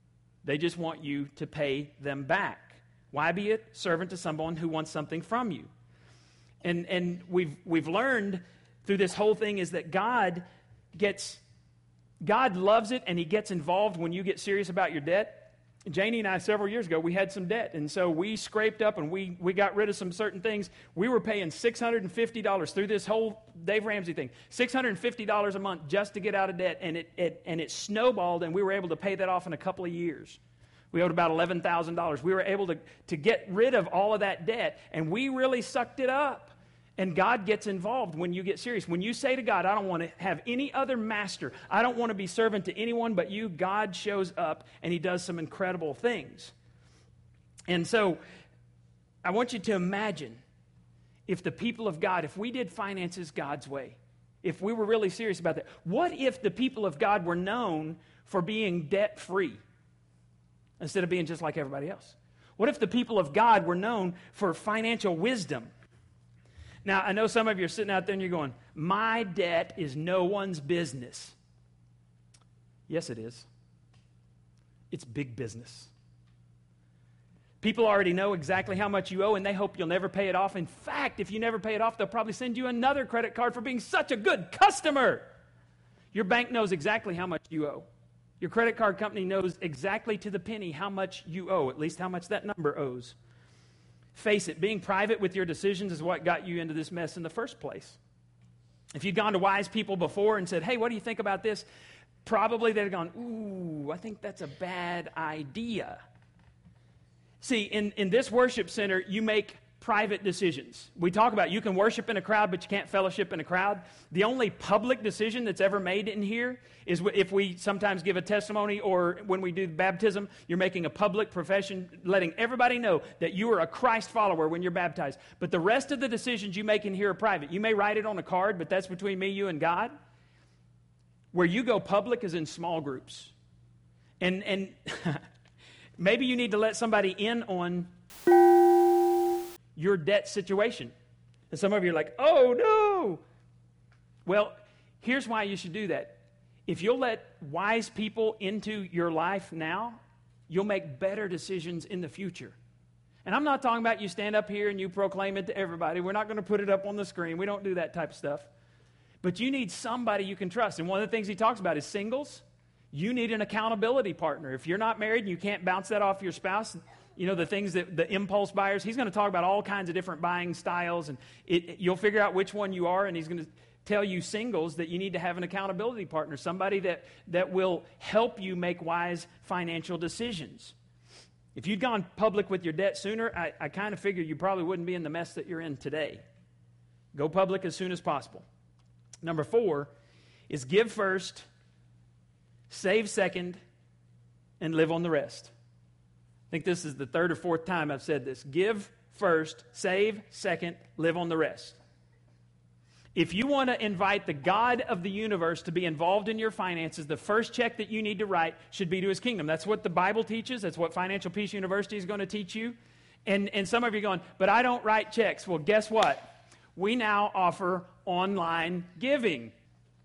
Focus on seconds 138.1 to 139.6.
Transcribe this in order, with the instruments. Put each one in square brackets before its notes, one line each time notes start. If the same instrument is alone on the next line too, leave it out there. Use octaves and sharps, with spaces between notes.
[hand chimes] F4 G5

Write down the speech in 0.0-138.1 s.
They just want you to pay them back. Why be a servant to someone who wants something from you? And, and we've, we've learned through this whole thing is that God gets, God loves it and He gets involved when you get serious about your debt. Janie and I, several years ago, we had some debt. And so we scraped up and we, we got rid of some certain things. We were paying $650 through this whole Dave Ramsey thing $650 a month just to get out of debt. And it, it, and it snowballed, and we were able to pay that off in a couple of years. We owed about $11,000. We were able to, to get rid of all of that debt, and we really sucked it up. And God gets involved when you get serious. When you say to God, I don't want to have any other master, I don't want to be servant to anyone but you, God shows up and he does some incredible things. And so I want you to imagine if the people of God, if we did finances God's way, if we were really serious about that, what if the people of God were known for being debt free instead of being just like everybody else? What if the people of God were known for financial wisdom? Now, I know some of you are sitting out there and you're going, My debt is no one's business. Yes, it is. It's big business. People already know exactly how much you owe and they hope you'll never pay it off. In fact, if you never pay it off, they'll probably send you another credit card for being such a good customer. Your bank knows exactly how much you owe. Your credit card company knows exactly to the penny how much you owe, at least how much that number owes. Face it, being private with your decisions is what got you into this mess in the first place. If you'd gone to wise people before and said, hey, what do you think about this? Probably they'd have gone, ooh, I think that's a bad idea. See, in, in this worship center, you make private decisions. We talk about you can worship in a crowd, but you can't fellowship in a crowd. The only public decision that's ever made in here is if we sometimes give a testimony or when we do baptism, you're making a public profession, letting everybody know that you are a Christ follower when you're baptized. But the rest of the decisions you make in here are private. You may write it on a card, but that's between me, you, and God. Where you go public is in small groups. And, and maybe you need to let somebody in on